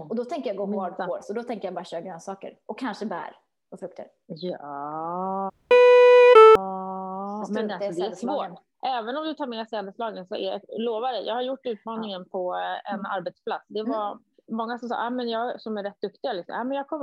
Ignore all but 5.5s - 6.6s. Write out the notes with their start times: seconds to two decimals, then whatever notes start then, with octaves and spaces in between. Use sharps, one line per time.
5.71 B4
6.35 A4